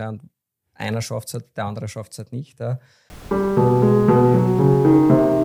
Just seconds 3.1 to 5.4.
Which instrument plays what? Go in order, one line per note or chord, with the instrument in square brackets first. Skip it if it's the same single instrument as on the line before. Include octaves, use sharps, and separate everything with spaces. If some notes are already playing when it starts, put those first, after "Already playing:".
[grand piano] G3
B2
G#3
B2
F#3
C#3
D#3
C3